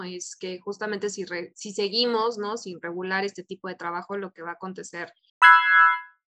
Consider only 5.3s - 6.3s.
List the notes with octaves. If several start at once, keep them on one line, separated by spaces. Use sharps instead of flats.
B5 E6 F#6 G#6 C7